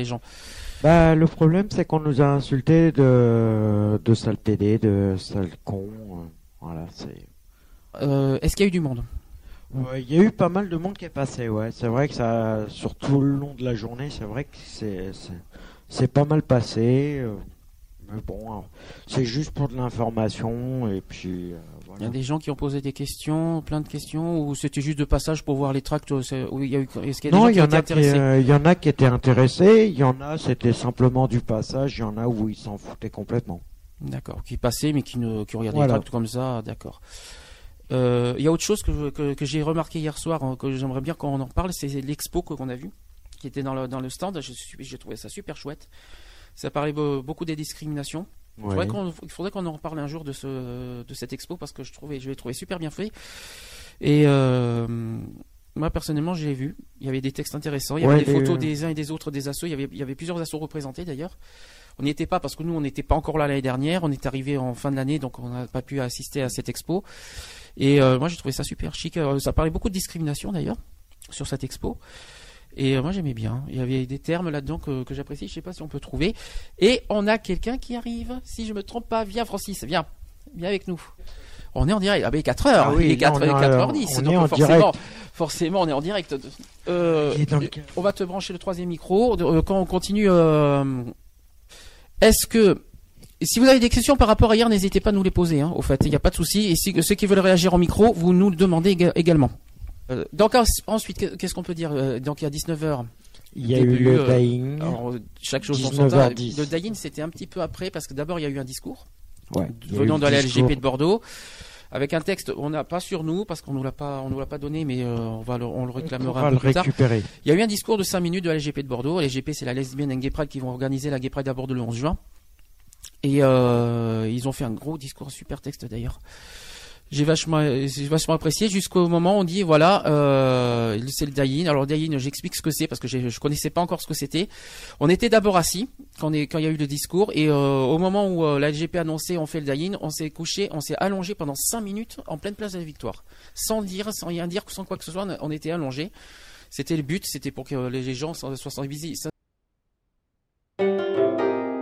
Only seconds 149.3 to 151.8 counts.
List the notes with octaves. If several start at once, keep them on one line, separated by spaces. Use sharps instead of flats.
G3 F#5
F4
A2 C3
G4 G#4 A#4 D#5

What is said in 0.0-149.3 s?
les gens. Bah, le problème, c'est qu'on nous a insultés de de sale PD, de sale con. euh, voilà, c'est. Euh, Est-ce qu'il y a eu du monde? Ouais, Il y a eu pas mal de monde qui est passé, ouais. C'est vrai que ça, sur tout le long de la journée, c'est vrai que c'est, c'est, c'est pas mal passé. euh, mais bon, alors, c'est juste pour de l'information et puis euh, Il y voilà. a des gens qui ont posé des questions, plein de questions, ou c'était juste de passage pour voir les tracts. euh, c'est- où il y a eu, est-ce qu'il y a des Non, gens qui a qui, intéressés euh, il y en a qui étaient intéressés, il y en a c'était simplement du passage, il y en a où ils s'en foutaient complètement. D'accord, qui passaient mais qui ne, qui regardaient Voilà. les tracts comme ça. D'accord. Euh, Il y a autre chose que, que, que j'ai remarqué hier soir, hein, que j'aimerais bien qu'on en parle, c'est l'expo que- qu'on a vu, qui était dans le, dans le stand. J'ai trouvé ça super chouette. Ça parlait be- beaucoup des discriminations. Il faudrait Ouais. qu'on en reparle un jour de ce de cette expo parce que je trouvais je l'ai trouvé super bien fait. Et euh, moi personnellement, je l'ai vu. Il y avait des textes intéressants. Il y Ouais, avait des photos des uns et des autres des assos. Il y avait il y avait plusieurs assos représentés d'ailleurs. On n'y était pas parce que nous on n'était pas encore là l'année dernière. On est arrivé en fin de l'année donc on n'a pas pu assister à cette expo. Et euh, moi j'ai trouvé ça super chic. Euh, Ça parlait beaucoup de discrimination d'ailleurs sur cette expo. Et euh, moi j'aimais bien. Il y avait des termes là-dedans que, que j'apprécie. Je sais pas si on peut trouver. Et on a quelqu'un qui arrive. Si je me trompe pas, viens Francis, viens, viens avec nous. On est en direct. Ah ben 4 heures. Ah oui, il est 4, là, on est, 4h10. on donc est en forcément, direct. forcément, on est en direct. Euh, le on va te brancher le troisième micro. Euh, Quand on continue, euh, est-ce que si vous avez des questions par rapport à hier, n'hésitez pas à nous les poser. Hein, au fait, il n'y a pas de souci. Et si, ceux qui veulent réagir en micro, vous nous le demandez éga- également. Euh, donc en- ensuite, qu'est- qu'est-ce qu'on peut dire Euh, Donc il y a 19h. Il y a eu le euh, dying. Alors, chaque chose en son temps. 19h10. Le Dayin, c'était un petit peu après parce que d'abord il y a eu un discours Ouais, venant de le la. LGP de Bordeaux avec un texte. On n'a pas sur nous parce qu'on nous l'a pas, on nous l'a pas donné, mais euh, on va le, on le On réclamera va un le peu plus tard. récupérer. Il y a eu un discours de 5 minutes de la LGP de Bordeaux. La LGP, c'est la Lesbian and Gay Pride qui vont organiser la Gay Pride à Bordeaux le 11 juin. Et euh, ils ont fait un gros discours, un super texte d'ailleurs. J'ai vachement, vachement apprécié jusqu'au moment où on dit voilà, euh, c'est le Dayin. Alors Dayin, j'explique ce que c'est parce que je connaissais pas encore ce que c'était. On était d'abord assis quand, est, quand il y a eu le discours et euh, au moment où euh, la LGP annonçait on fait le Dayin, on s'est couché, on s'est allongé pendant 5 minutes en pleine place de la Victoire, sans dire, sans rien dire, sans quoi que ce soit, on était allongé. C'était le but, c'était pour que les gens soient sensibilisés.